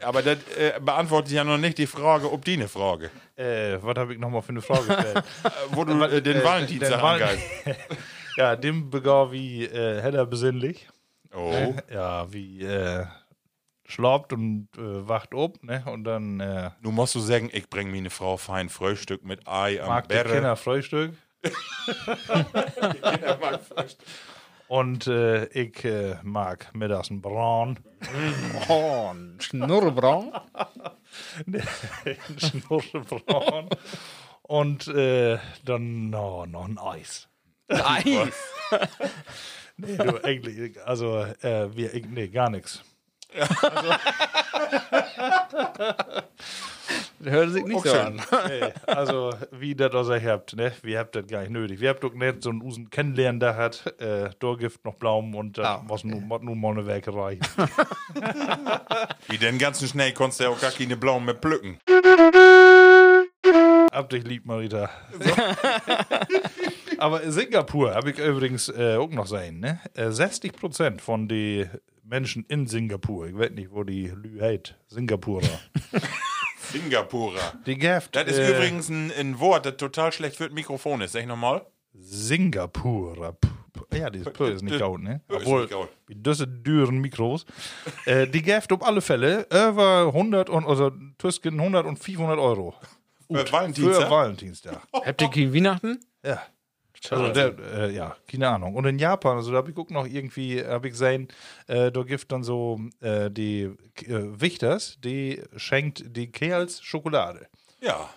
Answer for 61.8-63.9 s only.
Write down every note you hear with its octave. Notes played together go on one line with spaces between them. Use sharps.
F#4
F#4
E4
F#4
F#4
E4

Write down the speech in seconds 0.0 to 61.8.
Aber das äh, beantwortet ja noch nicht die Frage, ob die eine Frage. Äh, was habe ich nochmal für eine Frage gestellt? Wo du äh, den Äh, Valentinstag den Val- ja, dem begab wie äh, Hedder besinnlich. Oh. Ja, wie äh, schlaubt und äh, wacht ob, ne? Und dann äh, Du musst du sagen, ich bring mir eine Frau fein Frühstück mit Ei am mag die Berre. Kinder Frühstück. Und äh, ich äh, mag mittags ein Braun. Oh, Schnurrbraun. Schnurrbraun. Und äh, dann no, noch ein Eis. Nein. Nee, du, eigentlich, also, äh, wir, nee, gar nichts. Das hört sich nicht so an. Nee, also, wie das also habt, ne? Wir habt das gar nicht nötig. Wir habt doch nicht so einen Usen kennenlernen, da hat, äh, Dorgift noch Blaumen und da Ah, was nun, was nun mal eine Werkerei. Wie denn ganzen schnell konntest du ja auch gar keine Blauen mehr pflücken.